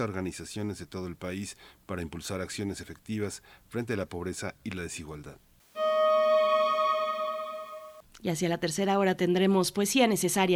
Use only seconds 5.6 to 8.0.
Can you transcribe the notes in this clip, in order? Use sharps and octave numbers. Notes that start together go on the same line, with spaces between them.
D#5 C#6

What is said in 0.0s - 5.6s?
organizaciones de todo el país para impulsar acciones efectivas frente a la pobreza y la desigualdad.